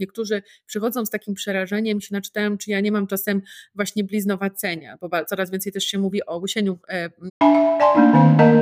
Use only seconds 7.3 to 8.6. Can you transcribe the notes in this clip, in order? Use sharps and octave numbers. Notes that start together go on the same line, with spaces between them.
D4 E5 G#5 A5 B5
E5
D5 G#5 A5 C6
A3 A#3 D4 D#4
D#3 C4 C5 F5
A3 A#3 A#4 D#5 A5 A#5